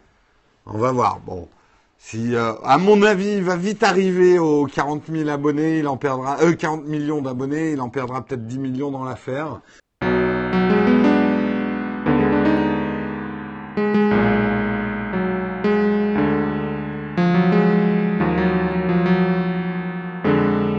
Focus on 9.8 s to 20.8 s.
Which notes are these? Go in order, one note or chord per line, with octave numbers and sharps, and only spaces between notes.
B1 B2 F#3
F#3
G#3
B3
D4
D#2 D3 B3
G#3
D4
D#4
D#4
G#3
G#3
B1 A#2
F#3
G#3
D2 D3
F3
F#3
G#3
D#2 D#3 F3
F#3
F#3
F3
F#3
F2 D3 G#3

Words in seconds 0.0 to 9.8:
On va voir. Bon, si euh, à mon avis il va vite arriver aux 40 000 abonnés, il en perdra euh, 40 millions d'abonnés, il en perdra peut-être 10 millions dans l'affaire,